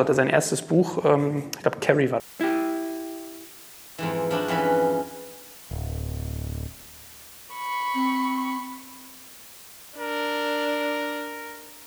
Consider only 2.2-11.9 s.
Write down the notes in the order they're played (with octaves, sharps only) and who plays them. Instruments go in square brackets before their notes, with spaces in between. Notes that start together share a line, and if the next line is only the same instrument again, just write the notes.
[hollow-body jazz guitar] E4 G4
[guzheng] F2 G#2 E3
F3 D4 E4 F#4
F2 E3 C#4 B4
[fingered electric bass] D1
[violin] B5 C#6
[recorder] C4
[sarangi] D4 [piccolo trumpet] A#4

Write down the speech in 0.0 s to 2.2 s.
hat er sein erstes Buch, ähm, ich glaube Carrie war